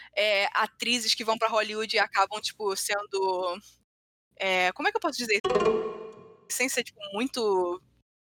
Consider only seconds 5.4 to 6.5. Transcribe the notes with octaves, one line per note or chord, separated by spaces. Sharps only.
F#4
B3
G#3
F4
A3